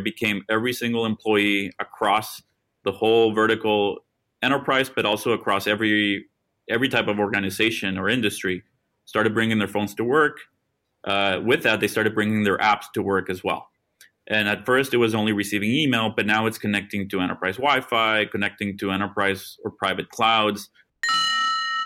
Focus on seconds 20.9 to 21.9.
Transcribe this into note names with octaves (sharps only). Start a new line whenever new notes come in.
A#6
E6
F#7